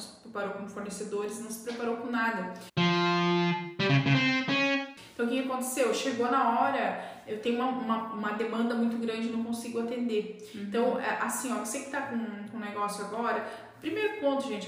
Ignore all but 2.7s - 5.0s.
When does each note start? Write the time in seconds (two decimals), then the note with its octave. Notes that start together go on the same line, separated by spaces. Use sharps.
2.77 F3
3.80 G3
3.89 C#3
4.06 C#3
4.15 C4
4.49 C#4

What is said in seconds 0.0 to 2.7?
se preparou com fornecedores, não se preparou com nada.